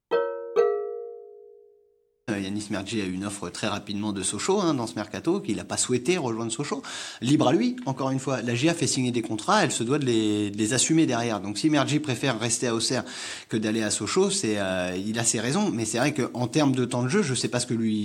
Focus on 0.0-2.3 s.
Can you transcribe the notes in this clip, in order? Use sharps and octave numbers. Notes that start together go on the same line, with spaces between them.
F4 A#4 C#5
G#4 A#4 F5